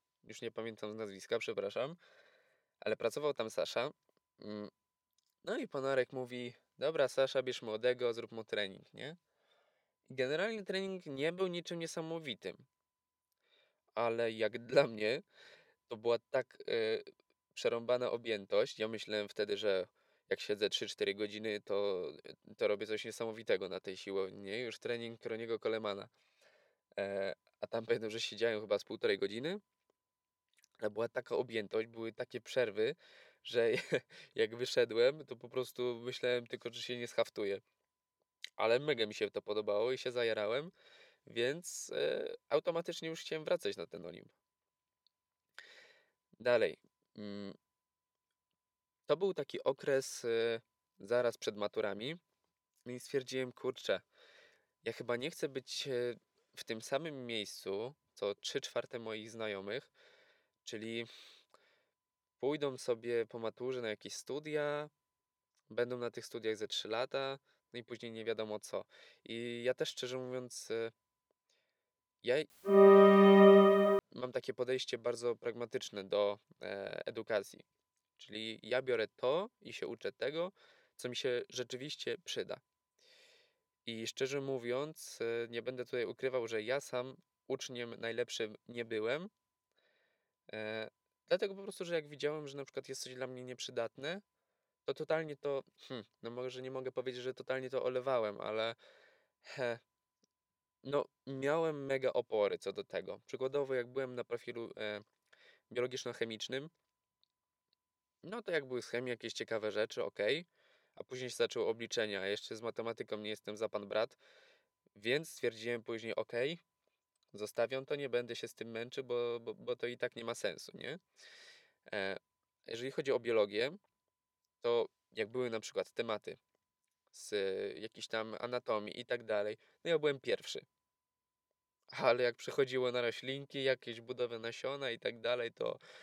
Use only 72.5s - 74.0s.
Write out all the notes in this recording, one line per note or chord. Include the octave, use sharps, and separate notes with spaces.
G3 D#5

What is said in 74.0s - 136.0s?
mam takie podejście bardzo pragmatyczne do edukacji. Czyli ja biorę to i się uczę tego, co mi się rzeczywiście przyda. I szczerze mówiąc, e, nie będę tutaj ukrywał, że ja sam uczniem najlepszym nie byłem. E, dlatego po prostu, że jak widziałem, że na przykład jest coś dla mnie nieprzydatne, to totalnie to, hmm, no może nie mogę powiedzieć, że totalnie to olewałem, ale he, no miałem mega opory co do tego. Przykładowo jak byłem na profilu e, biologiczno-chemicznym, no to jak były z chemii jakieś ciekawe rzeczy, ok. A później się zaczęły obliczenia, jeszcze z matematyką nie jestem za pan brat, więc stwierdziłem później, ok, zostawiam to, nie będę się z tym męczył, bo, bo, bo to i tak nie ma sensu, nie? E, jeżeli chodzi o biologię, to jak były na przykład tematy z jakiejś tam anatomii i tak dalej, no ja byłem pierwszy. Ale jak przechodziło na roślinki, jakieś budowę nasiona i tak dalej, to